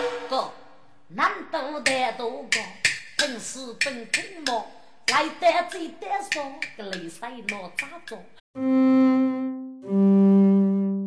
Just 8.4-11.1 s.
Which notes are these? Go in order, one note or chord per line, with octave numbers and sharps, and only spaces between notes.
C4
G3